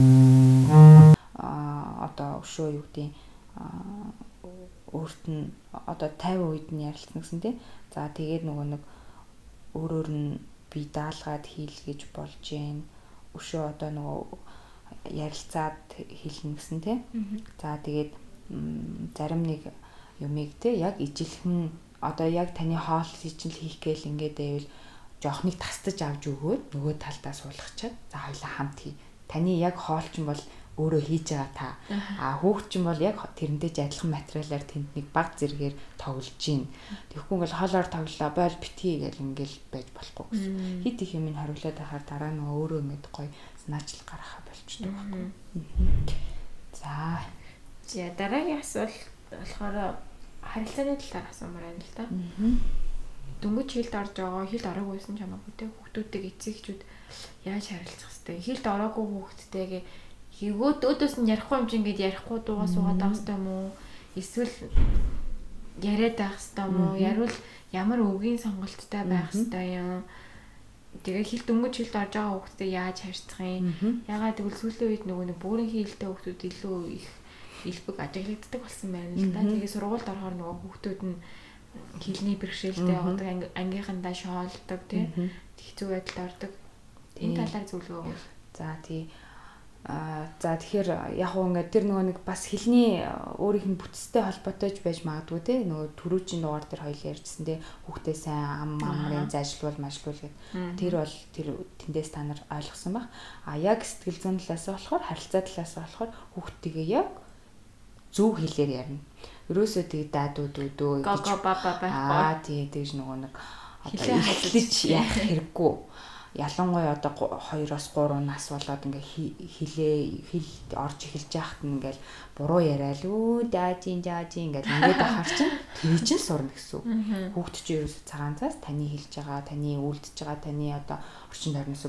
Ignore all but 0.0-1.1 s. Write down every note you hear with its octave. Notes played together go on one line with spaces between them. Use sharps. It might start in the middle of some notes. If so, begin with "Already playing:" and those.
Already playing: C3
D#3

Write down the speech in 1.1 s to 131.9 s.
одоо өшөө юу гэдэг өөрт нь одоо 50 үед нь ярилцсан гэсэн тий. За тэгээд нөгөө нэг өөрөөр нь би даалгаад хийл гэж болж гин. Өшөө одоо нөгөө ярилцаад хэлнэ гэсэн тий. За тэгээд зарим нэг юмыг тий яг ижилхэн одоо яг таны хоол хийчихэл хийх гээл ингээд байвал жоохныг тастаж авч өгөөд нөгөө талдаа суулгачаад за хоёлаа хамт хий. Таны яг хоолчин бол өөрөө хийж байгаа та. А хүүхд чинь бол яг тэрнтэй ч адилхан материалаар тэнд нэг баг зэрэгээр тоглож гин. Тэгэхгүй ингээл хоолоор тоглолоо бойл битгий гэл ингээл байж болохгүй гэсэн. Хит их юм хариулаад байхаар дараа нь өөрөө мэд гоё санаачлал гаргахаа болчдөг байхгүй. За. За дараагийн асуулт болохоор харилцааны талаар асуумаар байна л да. Дөнгөж хилд орж байгаа хилд ороагүйсэн ч хамаагүй те хүүхдүүдтэй эцэгчүүд яаж харилцах хэвтэй хилд ороогүй хүүхдтэйгээ Хэгөөд өөдөөс нь ярихгүй юм чинь ингээд ярихгүй дуугаа суугаад байх хэвээр юм уу? Эсвэл яриад байх хэвээр юм уу? Ярил ямар үгийн сонголттой байх хэвээр юм? Тэгээ хил дөнгөж хилд орж байгаа хүүхдээ яаж харьцах юм? Ягаад гэвэл сүүлийн үед нөгөө нэг бүрэн хилтэй хүүхдүүд илүү их илбэг ажиглагддаг болсон байна л да. Тэгээ сургуульд орохоор нөгөө хүүхдүүд нь хилний бэрхшээлтэй явдаг ангийнхандаа шоолдог тий. Хэцүү байдалд ордог. Энэ талаар зөвлөгөө өгвөл. За тий А за тэгэхээр яг уу ингээд тэр нөгөө нэг бас хэлний өөрийнх нь бүтцтэй холбоотой ч байж магадгүй те. Нөгөө төрүүчийн дугаар дээр хоёул ярьжсэн те. Хүүхдээ сайн ам амрын зайшлуул машлуул гэд. Тэр бол тэр тэндээс та нар ойлгосон баг. А яг сэтгэл зүйн талаас болохоор харилцаа талаас болохоор хүүхдтэйгээ яг зөв хэлээр ярина. Ерөөсөө тэгээ даадууд өдөө гэж. Аа тий тэгж нөгөө нэг одоо хэлж яах хэрэггүй ялангуяа одоо 2-оос 3 нас болоод ингээ хилээ хил орж эхэлж яхад нь ингээл буруу яриад үү даажин даажин ингээл ингээд ахаар чинь тэр чинь сурна гэсэн үг. Хүүхд чинь ерөөсө цагаан цаас таны хэлж байгаа, таны үлдэж байгаа, таны одоо орчин тойрноос